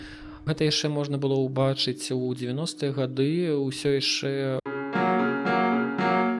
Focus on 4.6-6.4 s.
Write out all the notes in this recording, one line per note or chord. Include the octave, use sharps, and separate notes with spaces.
C#3
F#3 A#3
C#3
F#3 A#3
C#3
F#3 A#3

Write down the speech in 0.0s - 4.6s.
гэта яшчэ можна было ўбачыць у 90-е гады ўсё яшчэ